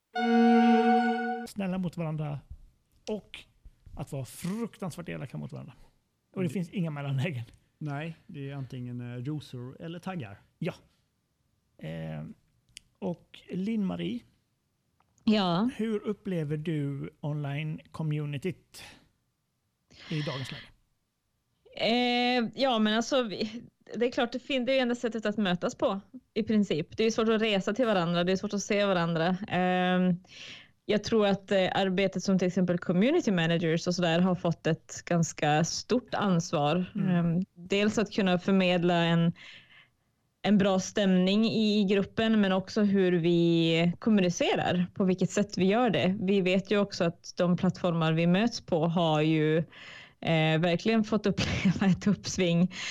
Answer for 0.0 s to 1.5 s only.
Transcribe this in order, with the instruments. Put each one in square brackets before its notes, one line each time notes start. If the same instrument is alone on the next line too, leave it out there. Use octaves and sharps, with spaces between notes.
[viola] A#3 [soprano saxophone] F#5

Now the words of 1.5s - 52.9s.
snälla mot varandra och att vara fruktansvärt elaka mot varandra. Och det finns inga mellanlägen. Nej, det är antingen eh, rosor eller taggar. Ja. Eh, och Linn-Marie, Ja, hur upplever du online-communityt i dagens läge? eh, ja men alltså det är klart, det, är enda sättet att mötas på i princip. Det är svårt att resa till varandra, det är svårt att se varandra. Ehm, jag tror att eh, arbetet som till exempel community managers och sådär har fått ett ganska stort ansvar. Ehm, dels att kunna förmedla en, en bra stämning i gruppen, men också hur vi kommunicerar, på vilket sätt vi gör det. Vi vet ju också att de plattformar vi möts på har ju eh, verkligen fått uppleva ett uppsving.